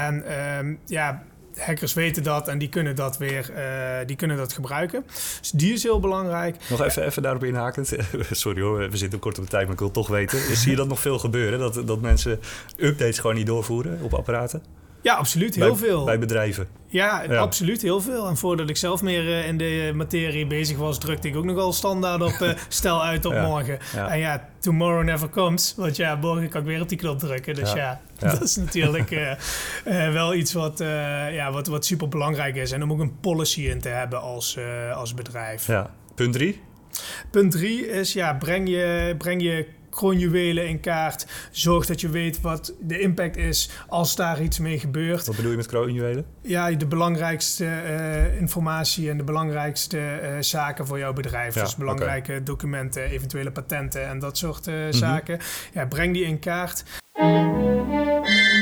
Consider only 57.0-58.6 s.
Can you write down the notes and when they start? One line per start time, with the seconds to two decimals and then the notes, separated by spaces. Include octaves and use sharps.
57.17 E3 F#3 D#4 G#4
57.50 C#2 B3
57.90 D4
58.27 G#3 G6 A6 B6 C7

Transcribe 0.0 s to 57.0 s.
En um, ja, hackers weten dat en die kunnen dat weer uh, die kunnen dat gebruiken. Dus die is heel belangrijk. Nog even, even daarop inhakend. Sorry hoor, we zitten kort op de tijd, maar ik wil toch weten. Zie je dat nog veel gebeuren? Dat, dat mensen updates gewoon niet doorvoeren op apparaten? Ja, absoluut. Heel veel. Bij bedrijven. Ja, absoluut. Heel veel. En voordat ik zelf meer uh, in de materie bezig was, drukte ik ook nogal standaard op uh, stel uit op morgen. En ja, tomorrow never comes. Want ja, morgen kan ik weer op die knop drukken. Dus ja, dat is natuurlijk uh, wel iets wat, ja, wat, wat super belangrijk is. En om ook een policy in te hebben als, als bedrijf. Ja. Punt drie? Punt drie is, ja, breng je, breng je kroonjuwelen in kaart. Zorg dat je weet wat de impact is als daar iets mee gebeurt. Wat bedoel je met kroonjuwelen? Ja, de belangrijkste uh, informatie en de belangrijkste uh, zaken voor jouw bedrijf. Ja, dus belangrijke documenten, eventuele patenten en dat soort uh, mm-hmm. zaken. Ja, breng die in kaart